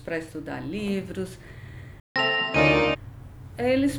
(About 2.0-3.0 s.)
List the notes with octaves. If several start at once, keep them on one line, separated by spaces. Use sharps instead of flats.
C4 A4 E5 A#6 F7
D2 C#4 D#4 F4 A#4 D5 D#7